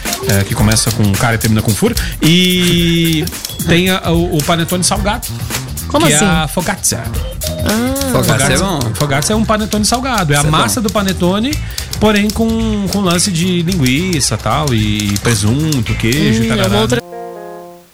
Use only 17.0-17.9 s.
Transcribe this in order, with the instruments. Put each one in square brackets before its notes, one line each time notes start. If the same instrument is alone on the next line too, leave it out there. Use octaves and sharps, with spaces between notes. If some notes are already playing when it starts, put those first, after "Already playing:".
Already playing: [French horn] F3
[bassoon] A#3
G#3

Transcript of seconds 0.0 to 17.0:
É, que começa com cara e termina com furo. E tem a- o, o panetone salgado. Como que assim? é a focaccia. Fogaça é bom. Focaccia é um panetone salgado. É a Isso é massa do panetone porém com, com lance de linguiça tal, e presunto, queijo, Hum, e é uma outra